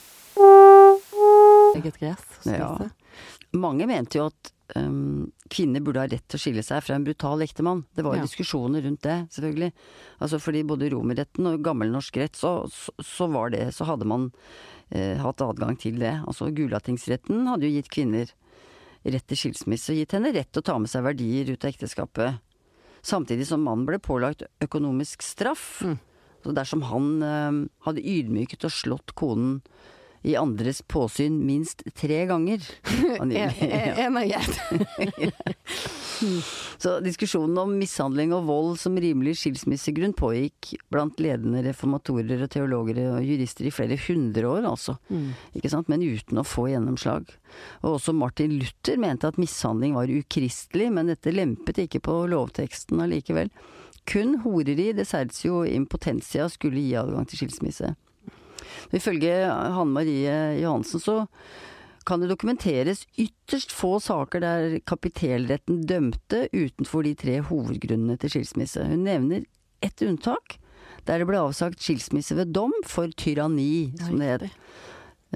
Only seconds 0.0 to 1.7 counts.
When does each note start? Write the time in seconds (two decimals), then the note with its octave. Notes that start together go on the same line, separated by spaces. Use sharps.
0.39 G4
1.15 G#4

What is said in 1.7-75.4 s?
eget gress. Ja. Mange mente jo at um, kvinner burde ha rett til å skille seg fra en brutal ektemann. Det var jo Ja. diskusjoner rundt det, selvfølgelig. Altså fordi både romerretten og gammelnorsk rett, så, så, så var det Så hadde man eh, hatt adgang til det. Altså Gulatingsretten hadde jo gitt kvinner rett til skilsmisse, og gitt henne rett til å ta med seg verdier ut av ekteskapet. Samtidig som mannen ble pålagt økonomisk straff. Mm. Så dersom han eh, hadde ydmyket og slått konen i andres påsyn minst tre ganger En av er. Så diskusjonen om mishandling og vold som rimelig skilsmissegrunn pågikk blant ledende reformatorer og teologer og jurister i flere hundre år, altså. Mm. Ikke sant? Men uten å få gjennomslag. Og også Martin Luther mente at mishandling var ukristelig, men dette lempet ikke på lovteksten allikevel. Kun horeri, det og impotentia, skulle gi adgang til skilsmisse. Ifølge Hanne Marie Johansen så kan det dokumenteres ytterst få saker der kapitelretten dømte utenfor de tre hovedgrunnene til skilsmisse. Hun nevner ett unntak, der det ble avsagt skilsmisse ved dom for tyranni, som det het.